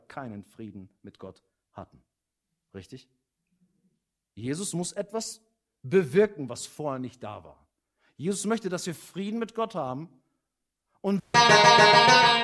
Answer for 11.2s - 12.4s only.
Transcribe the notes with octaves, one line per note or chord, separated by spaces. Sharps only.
A#3
G#3
A#3
G#3
A#3
B3
A#3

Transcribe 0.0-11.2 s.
keinen Frieden mit Gott hatten. Richtig? Jesus muss etwas bewirken, was vorher nicht da war. Jesus möchte, dass wir Frieden mit Gott haben. Und